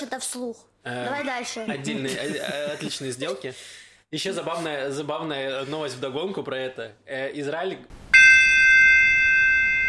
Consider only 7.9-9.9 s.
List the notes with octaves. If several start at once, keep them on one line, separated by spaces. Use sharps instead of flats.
G6 C7 D#7 E7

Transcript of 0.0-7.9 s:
это вслух. э, Давай дальше. Отдельные, э, э, отличные сделки. Еще забавная, забавная новость вдогонку про это. Израиль,